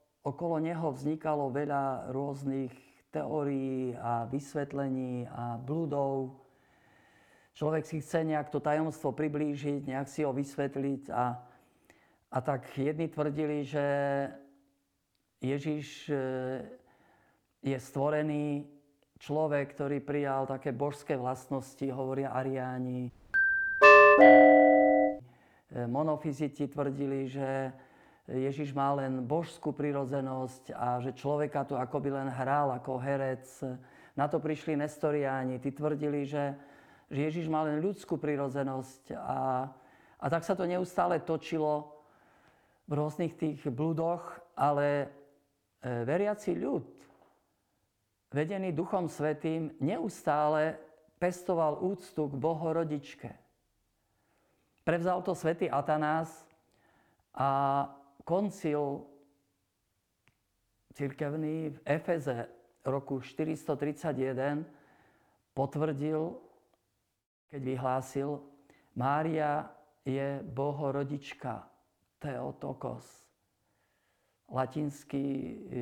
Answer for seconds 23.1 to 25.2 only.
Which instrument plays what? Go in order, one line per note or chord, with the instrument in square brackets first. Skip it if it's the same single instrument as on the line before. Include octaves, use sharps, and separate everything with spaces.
[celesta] G6
G#4 D5 C6 D6 A6 E7
D4 C5 D#5 E5 F#5 B6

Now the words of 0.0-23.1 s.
okolo neho vznikalo veľa rôznych teórií a vysvetlení a blúdov. Človek si chce nejak to tajomstvo priblížiť, nejak si ho vysvetliť a a tak jedni tvrdili, že Ježiš e, je stvorený človek, ktorý prijal také božské vlastnosti, hovoria Ariáni.